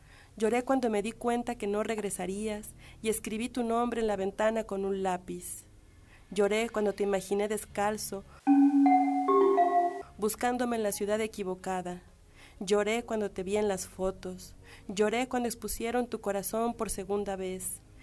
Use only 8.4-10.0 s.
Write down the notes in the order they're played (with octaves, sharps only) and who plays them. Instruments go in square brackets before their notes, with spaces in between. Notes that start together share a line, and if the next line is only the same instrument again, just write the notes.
[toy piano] C#4
F#5
G4
F4
F5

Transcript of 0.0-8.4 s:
Lloré cuando me di cuenta que no regresarías y escribí tu nombre en la ventana con un lápiz. Lloré cuando te imaginé descalzo,